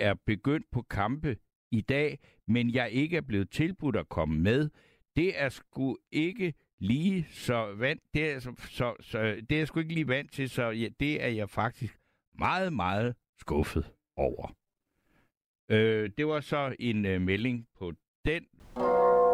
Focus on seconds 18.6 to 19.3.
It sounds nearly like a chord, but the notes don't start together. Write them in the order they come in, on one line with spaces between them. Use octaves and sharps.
B2 F#3 F4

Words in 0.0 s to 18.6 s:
er begyndt på kampe i dag, men jeg ikke er blevet tilbudt at komme med. Det er sgu ikke lige så vant, det er, så, så, så, det er jeg sgu ikke lige vant til, så ja, det er jeg faktisk meget, meget skuffet over. Øh, det var så en øh, melding på den